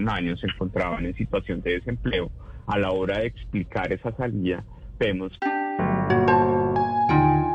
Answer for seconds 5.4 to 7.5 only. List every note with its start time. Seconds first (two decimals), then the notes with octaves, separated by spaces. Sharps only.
5.42 D4 G4
5.79 G1 F#3 A3
6.10 A#2 F#4 C#5
6.28 C5 A5
6.76 G#5
7.09 D#2 D3 D#4 F4 G5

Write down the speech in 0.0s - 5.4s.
un año se encontraban en situación de desempleo, a la hora de explicar esa salida, vemos